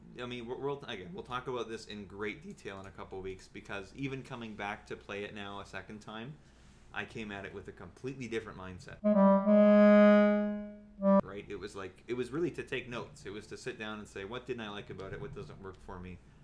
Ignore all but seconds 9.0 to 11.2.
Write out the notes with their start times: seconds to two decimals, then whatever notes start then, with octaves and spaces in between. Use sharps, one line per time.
9.05 G#3
9.15 G3
9.45 G#3
11.01 G3